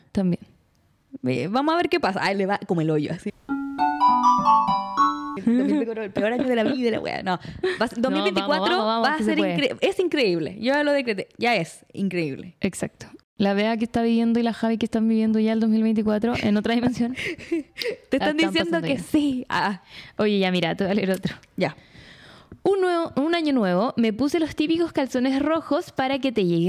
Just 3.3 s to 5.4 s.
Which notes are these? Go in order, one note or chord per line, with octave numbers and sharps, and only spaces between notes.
C#4
D4 F#5 A5
G5 B5
B3
B5 D6
G3
A5 C#6
G3 G5 B5
D4 C#6 E6